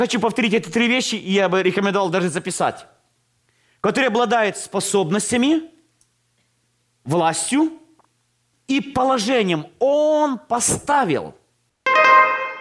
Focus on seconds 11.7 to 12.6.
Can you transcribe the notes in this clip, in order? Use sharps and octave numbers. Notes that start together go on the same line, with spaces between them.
C5
D#5
C5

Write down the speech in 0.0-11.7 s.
хочу повторить эти три вещи, и я бы рекомендовал даже записать. Который обладает способностями, властью и положением. Он поставил.